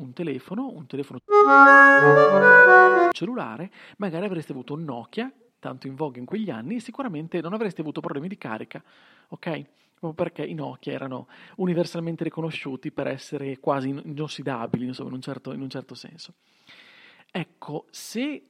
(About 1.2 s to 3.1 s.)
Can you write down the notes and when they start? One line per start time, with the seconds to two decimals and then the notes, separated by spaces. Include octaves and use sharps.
1.31 G#4
1.45 C#4
1.65 C#5
1.99 D3
2.16 D5
2.28 G3
2.41 B4
2.66 F#4
2.95 F4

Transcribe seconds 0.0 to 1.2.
un telefono, un telefono